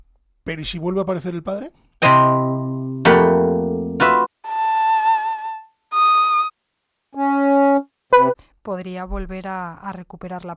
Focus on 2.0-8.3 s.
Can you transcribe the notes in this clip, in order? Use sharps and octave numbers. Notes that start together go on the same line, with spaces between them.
C3 E4 G4 C5 D#5 G5
F2 A3 A#3 G4 F#5 B5
F4 F#4 B4 E5
A5
D#6
C#4
C3 B4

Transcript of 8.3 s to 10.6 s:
Podría volver a, a, recuperarla.